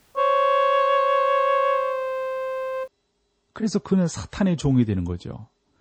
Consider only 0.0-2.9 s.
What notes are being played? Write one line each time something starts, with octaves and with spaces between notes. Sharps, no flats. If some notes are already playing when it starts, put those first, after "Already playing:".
C5 C#5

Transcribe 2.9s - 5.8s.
그래서 그는 사탄의 종이 되는 거죠.